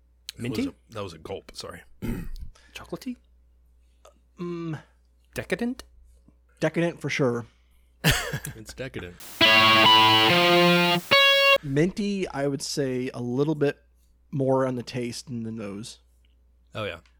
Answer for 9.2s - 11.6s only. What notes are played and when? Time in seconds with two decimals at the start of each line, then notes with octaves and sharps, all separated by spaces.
9.42 E4 C#5
9.84 A2 B5
10.30 F3
11.12 C#5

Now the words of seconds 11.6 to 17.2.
Minty, I would say a little bit more on the taste than the nose, Oh yeah,